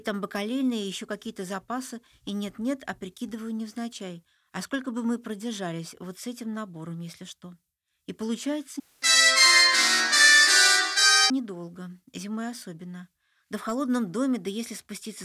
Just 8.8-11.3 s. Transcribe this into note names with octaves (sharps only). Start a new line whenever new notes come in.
C4 E5
F4 C5 D#5 C6
A#3 C#4 D#4 E4 F#4
C#4 D#4 F#4 D5
E4 F#4 G4
G#4 D#5 G5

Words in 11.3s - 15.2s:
недолго, зимой особенно. Да в холодном доме, да если спуститься